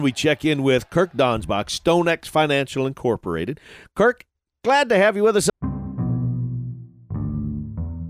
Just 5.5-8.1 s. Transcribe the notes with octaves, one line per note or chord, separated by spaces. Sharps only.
C#2 G2 C4
A#1 B2 E3
G#1 D2
E2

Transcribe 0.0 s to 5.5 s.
we check in with Kirk Donsbach, StoneX Financial Incorporated. Kirk, glad to have you with us